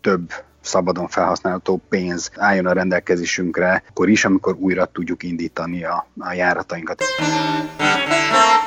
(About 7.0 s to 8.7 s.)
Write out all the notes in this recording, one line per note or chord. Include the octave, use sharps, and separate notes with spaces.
C5
D#2 D4
D3 G3 B3
C#4
D3 E4
A3 A#3 C4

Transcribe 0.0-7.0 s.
több szabadon felhasználható pénz álljon a rendelkezésünkre, akkor is, amikor újra tudjuk indítani a, a járatainkat,